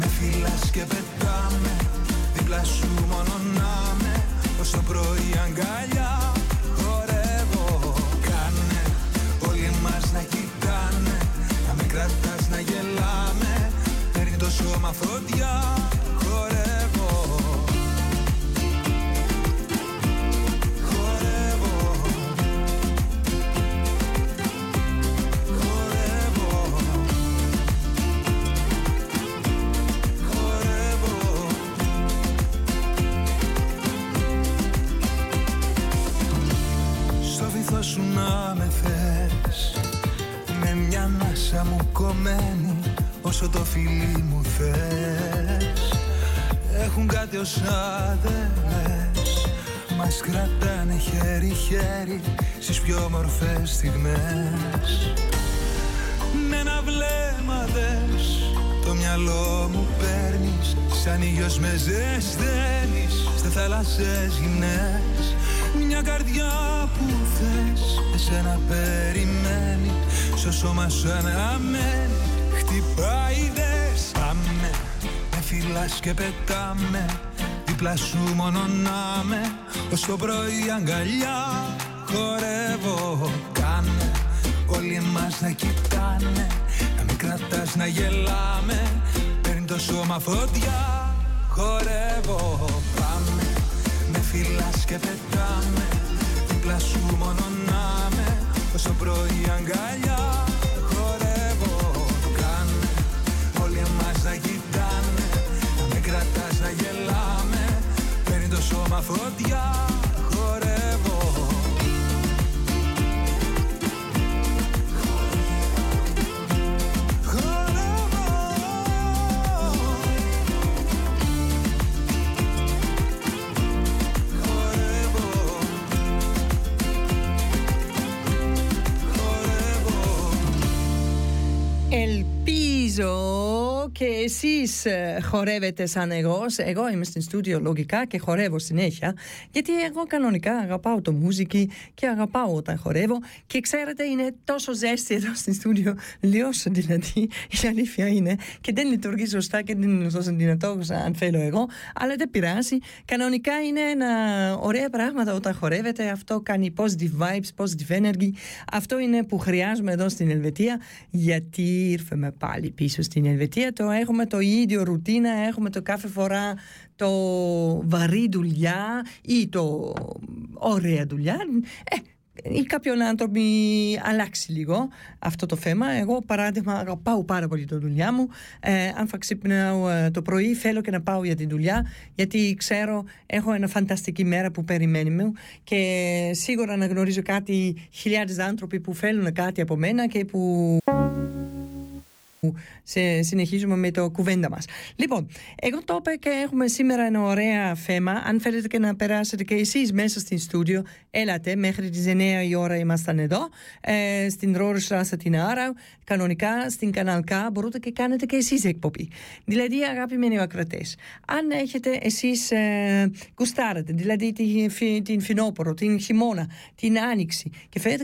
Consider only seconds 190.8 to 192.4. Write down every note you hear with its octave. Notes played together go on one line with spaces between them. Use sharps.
D2 C#4